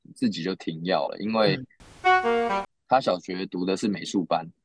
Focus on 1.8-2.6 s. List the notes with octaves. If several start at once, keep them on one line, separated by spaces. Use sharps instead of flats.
F#4
A#3
G3